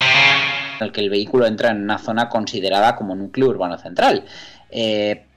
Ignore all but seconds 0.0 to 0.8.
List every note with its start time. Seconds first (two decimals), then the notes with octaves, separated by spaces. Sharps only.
0.01 C3
0.15 C#3